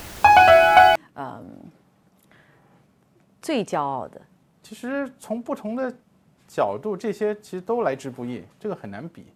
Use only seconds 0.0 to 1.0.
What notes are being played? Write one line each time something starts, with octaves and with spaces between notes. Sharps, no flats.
G#5
F#5
E5
F#5